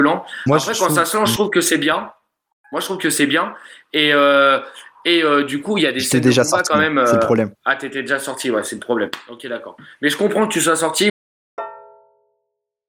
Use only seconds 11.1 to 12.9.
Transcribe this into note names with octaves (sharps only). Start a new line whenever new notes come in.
G#4 B4 C#5 E5 A5 A#5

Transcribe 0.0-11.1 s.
lent. Moi, Après, quand trouve- ça se lance, je trouve que c'est bien. Moi, je trouve que c'est bien. Et, euh, et euh, du coup, il y a des scènes déjà de quand même. C'est le euh, problème. ah, t'étais déjà sorti, ouais, c'est le problème. Ok, d'accord. Mais je comprends que tu sois sorti.